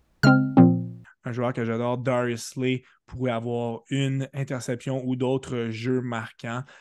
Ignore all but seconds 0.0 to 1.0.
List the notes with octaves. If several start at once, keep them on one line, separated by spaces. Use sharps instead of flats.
C#3 G#3 C4 F6
A#2 F3 C4